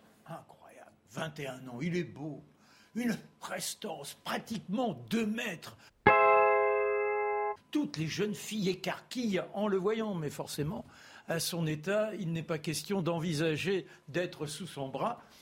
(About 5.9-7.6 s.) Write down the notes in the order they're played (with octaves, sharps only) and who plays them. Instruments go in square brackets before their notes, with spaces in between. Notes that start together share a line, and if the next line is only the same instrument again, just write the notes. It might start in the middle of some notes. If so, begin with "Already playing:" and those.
[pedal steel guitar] G#4 C5 E5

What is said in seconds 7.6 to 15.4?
Toutes les jeunes filles écarquillent en le voyant, mais forcément, à son état, il n'est pas question d'envisager d'être sous son bras